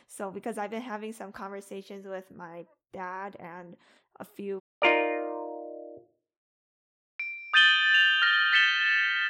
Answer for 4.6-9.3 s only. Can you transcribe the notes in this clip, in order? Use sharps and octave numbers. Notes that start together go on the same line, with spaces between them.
D#4 F4 A#4 D5
D7
D#6 G6 A6 D#7 F#7 G7
F7 F#7
F6 A#6 F7
A6 B6 C#7 E7 G7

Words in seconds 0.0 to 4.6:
So, because I've been having some conversations with my dad and a few